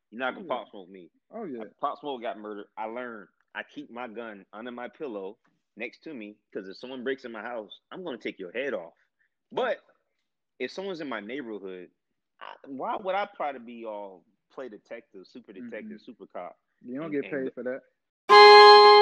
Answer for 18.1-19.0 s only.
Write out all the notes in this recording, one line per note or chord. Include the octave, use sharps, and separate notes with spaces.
G#4 C6